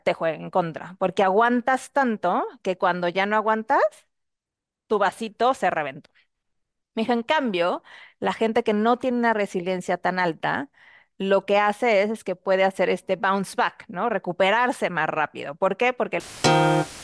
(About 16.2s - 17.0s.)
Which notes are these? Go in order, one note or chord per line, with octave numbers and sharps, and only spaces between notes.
D#3 F3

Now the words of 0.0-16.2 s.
te juega en contra, porque aguantas tanto que cuando ya no aguantas, tu vasito se reventó. Me en cambio, la gente que no tiene una resiliencia tan alta, lo que hace es, es que puede hacer este bounce back, ¿no? Recuperarse más rápido. ¿Por qué? Porque